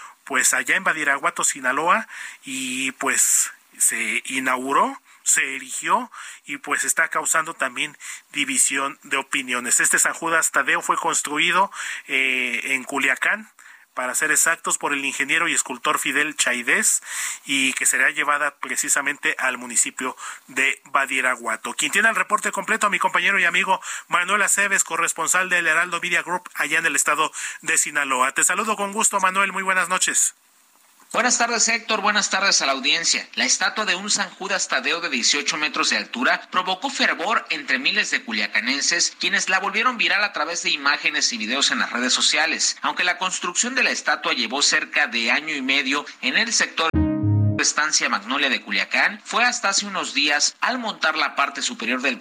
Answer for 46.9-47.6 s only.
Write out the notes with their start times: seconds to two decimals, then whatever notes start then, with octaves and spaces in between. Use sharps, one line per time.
46.93 E2 C#3 G#3 D#4
47.23 G#2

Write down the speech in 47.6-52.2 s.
Estancia Magnolia de Culiacán, fue hasta hace unos días al montar la parte superior del